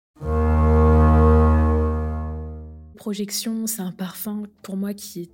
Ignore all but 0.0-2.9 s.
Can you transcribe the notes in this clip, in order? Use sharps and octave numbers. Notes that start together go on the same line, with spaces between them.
D#2 D#3